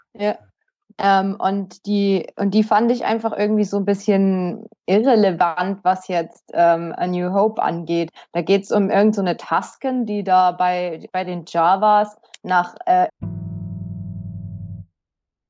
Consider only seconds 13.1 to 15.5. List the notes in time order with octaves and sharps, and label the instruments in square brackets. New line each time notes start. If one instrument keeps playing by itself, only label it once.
[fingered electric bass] F#1 G#2 E3 F#3